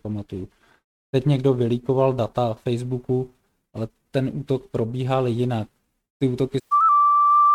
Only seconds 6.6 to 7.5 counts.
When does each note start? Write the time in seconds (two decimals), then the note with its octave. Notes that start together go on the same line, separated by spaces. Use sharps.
6.72 D6
6.81 E6
6.89 D6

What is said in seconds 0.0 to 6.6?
pamatuju. Teď někdo vylíkoval data Facebooku, ale ten útok probíhal jinak ty útoky